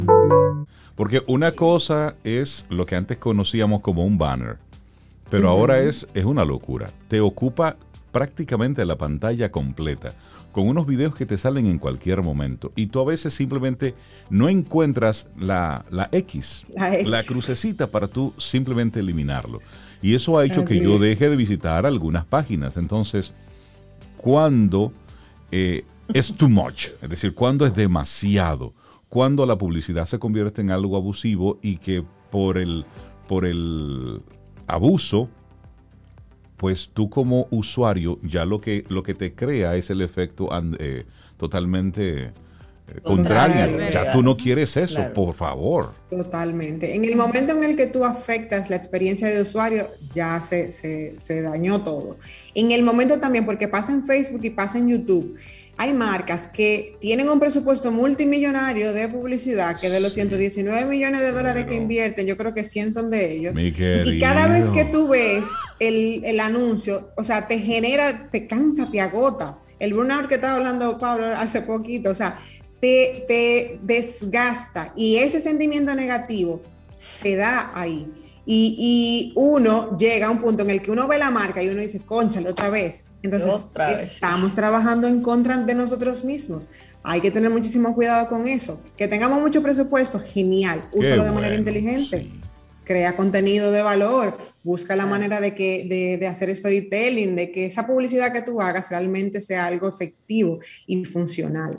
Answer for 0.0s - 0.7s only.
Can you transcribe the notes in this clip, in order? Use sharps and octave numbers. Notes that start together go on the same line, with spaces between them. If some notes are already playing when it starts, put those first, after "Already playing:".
Already playing: G2 F3
A4 B4
D3
B4 C#5